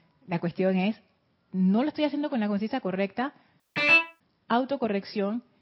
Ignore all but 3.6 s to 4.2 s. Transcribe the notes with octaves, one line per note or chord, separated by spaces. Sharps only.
D4
E4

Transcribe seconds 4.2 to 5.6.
autocorrección